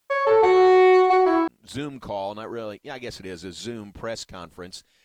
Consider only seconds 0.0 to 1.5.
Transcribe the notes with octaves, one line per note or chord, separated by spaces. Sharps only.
C#5
A4
F#4
F#4
E4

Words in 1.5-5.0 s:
Zoom call. Not really, yeah, I guess it is a Zoom press conference.